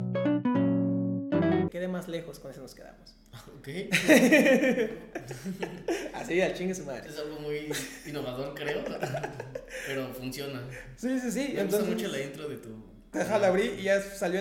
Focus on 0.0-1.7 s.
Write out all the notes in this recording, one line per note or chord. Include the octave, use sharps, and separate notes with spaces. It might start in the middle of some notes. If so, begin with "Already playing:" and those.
Already playing: B2 F#3
C#5
D4
B3
A#2 F#3 C#4
F#2 E3 G3 D4
E4
F#4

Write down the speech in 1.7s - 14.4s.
quede más lejos, con ese nos quedamos. Ok. Así, al chingue su madre. Es algo muy innovador, creo, pero funciona. Sí, sí, sí. Me Entonces, gusta mucho la intro de tu... Ajá, la abrí y ya salió